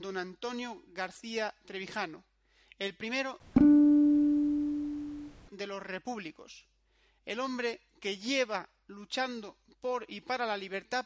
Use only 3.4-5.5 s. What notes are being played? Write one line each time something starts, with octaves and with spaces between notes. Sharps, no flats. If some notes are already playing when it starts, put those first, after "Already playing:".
C4 D4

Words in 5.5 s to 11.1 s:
de los repúblicos, el hombre que lleva luchando por y para la libertad